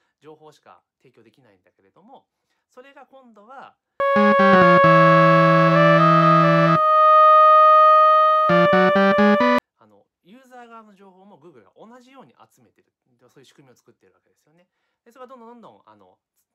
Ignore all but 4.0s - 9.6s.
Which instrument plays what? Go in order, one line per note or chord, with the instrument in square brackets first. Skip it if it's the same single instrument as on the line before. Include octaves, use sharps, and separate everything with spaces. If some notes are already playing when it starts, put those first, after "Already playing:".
Already playing: [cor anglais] C#5
[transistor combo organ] G#3
G3
F#3
F3
E3
[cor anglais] C#5
D5
D#5
D#5
D5
D#5
[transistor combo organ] F3 [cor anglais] D5
[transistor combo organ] F#3
G3
G#3
B3